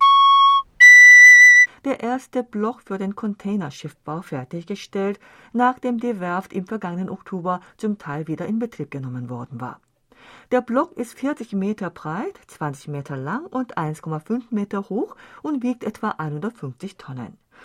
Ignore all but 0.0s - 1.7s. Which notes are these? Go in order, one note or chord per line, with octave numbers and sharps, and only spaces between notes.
C#6
B6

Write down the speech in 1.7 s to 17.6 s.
der erste Block für den Containerschiffbau fertiggestellt, nachdem die Werft im vergangenen Oktober zum Teil wieder in Betrieb genommen worden war. Der Block ist 40 Meter breit, 20 Meter lang und 1,5 Meter hoch und wiegt etwa 150 Tonnen.